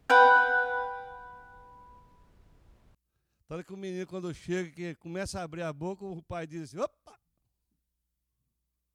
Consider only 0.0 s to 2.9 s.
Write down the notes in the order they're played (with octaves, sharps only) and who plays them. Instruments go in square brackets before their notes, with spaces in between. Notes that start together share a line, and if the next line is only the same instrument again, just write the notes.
[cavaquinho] B4 F#5 G5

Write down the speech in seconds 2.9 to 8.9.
Tanto que o menino, quando chega, que começa a abrir a boca, o pai diz assim: opa!